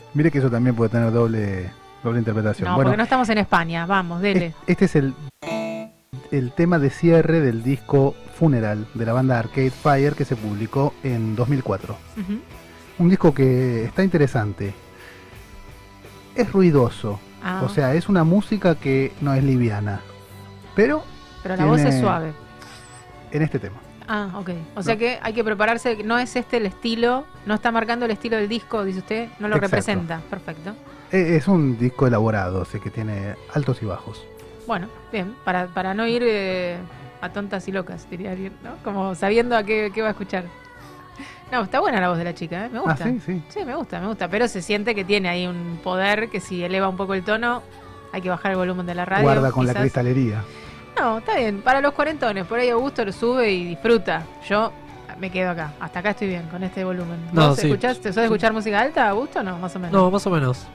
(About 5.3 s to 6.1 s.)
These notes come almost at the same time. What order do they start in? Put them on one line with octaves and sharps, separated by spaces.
D3 E3 A3